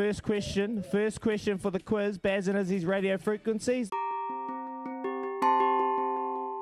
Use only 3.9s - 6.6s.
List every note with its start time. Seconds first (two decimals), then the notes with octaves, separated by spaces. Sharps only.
3.92 G4 A#5 D6
4.11 G4
4.29 C4
4.49 C4
4.67 C4
4.86 C4
5.04 G4
5.23 G4
5.42 C4 A5 C6
5.60 G4
5.79 G4
5.98 C4
6.17 G4
6.36 G4